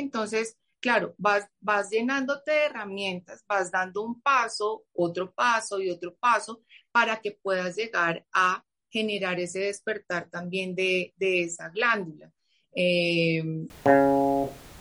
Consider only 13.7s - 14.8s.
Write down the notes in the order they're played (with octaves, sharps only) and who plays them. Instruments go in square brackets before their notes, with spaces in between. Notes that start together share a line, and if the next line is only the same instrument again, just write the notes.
[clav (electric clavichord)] C#3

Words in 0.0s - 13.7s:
Entonces, claro, vas, vas llenándote de herramientas, vas dando un paso, otro paso y otro paso para que puedas llegar a generar ese despertar también de, de esa glándula. Eh,